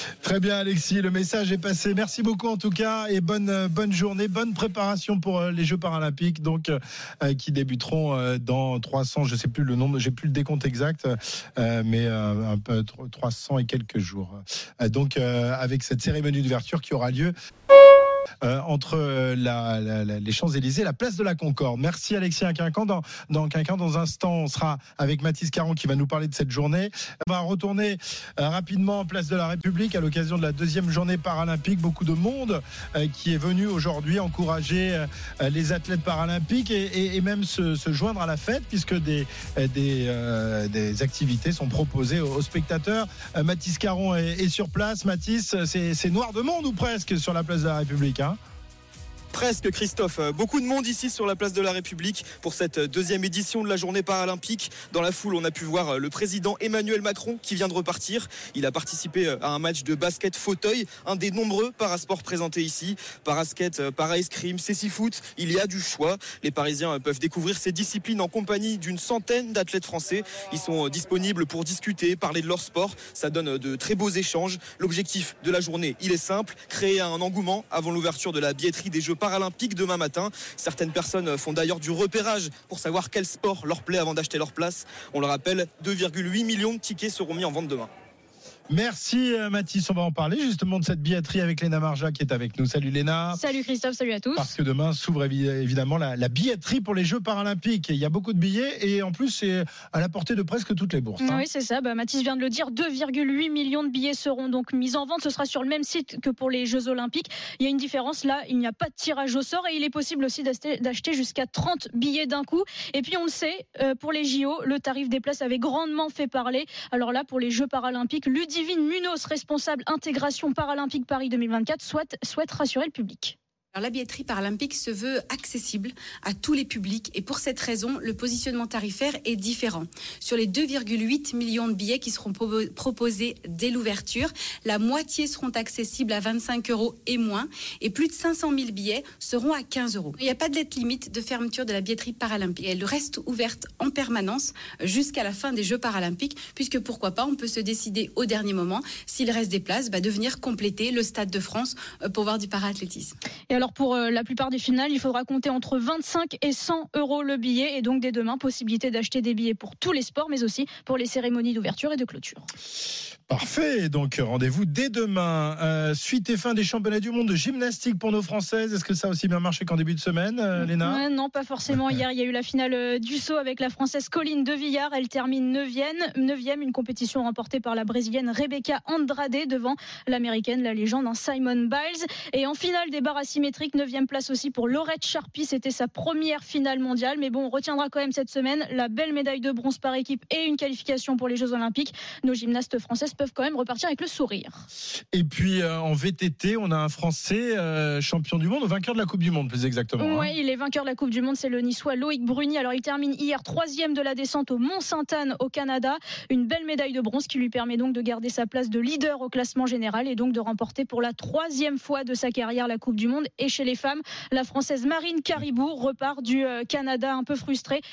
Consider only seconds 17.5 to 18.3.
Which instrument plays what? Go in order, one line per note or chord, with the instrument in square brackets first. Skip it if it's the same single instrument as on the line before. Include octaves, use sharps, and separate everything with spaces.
[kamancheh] C#5